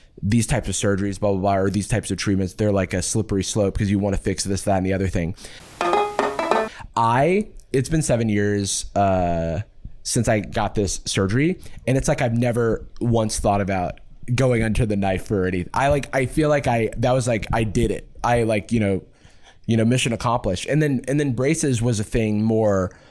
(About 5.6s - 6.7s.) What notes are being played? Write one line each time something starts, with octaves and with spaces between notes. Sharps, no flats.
F3
G#4
C#3
E4
A3